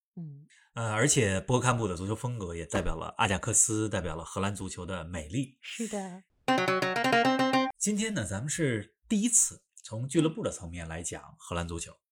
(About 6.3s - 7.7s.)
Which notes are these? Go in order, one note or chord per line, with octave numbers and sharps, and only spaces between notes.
C4
F#3
F#3
F#3
A#3
C4
A#3
C4
C4
C4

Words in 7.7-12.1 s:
今天呢，咱们是第一次从俱乐部的层面来讲荷兰足球。